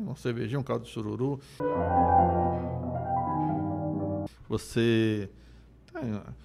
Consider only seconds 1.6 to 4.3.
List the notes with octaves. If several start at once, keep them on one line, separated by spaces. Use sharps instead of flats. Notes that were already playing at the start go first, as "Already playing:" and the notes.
Already playing: D3 B4
F2 D#5
F5
G5
F2 G#5
G5
F3 F5
D#5
B2
B2
B2 D#5
F5
B2 G5
B5
D#3 G#5
G2 F5
D#3 D5
G2
D5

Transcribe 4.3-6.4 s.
Você. Tem